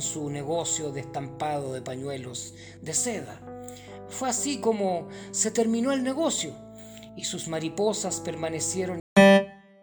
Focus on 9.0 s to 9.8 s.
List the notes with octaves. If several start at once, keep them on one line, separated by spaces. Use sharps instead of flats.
G3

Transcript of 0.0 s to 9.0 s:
su negocio de estampado de pañuelos de seda. Fue así como se terminó el negocio y sus mariposas permanecieron